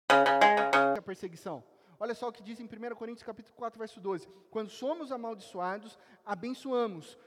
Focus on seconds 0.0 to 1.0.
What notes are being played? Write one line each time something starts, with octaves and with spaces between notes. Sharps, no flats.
C#3
C#3
G#3
C#3
C#3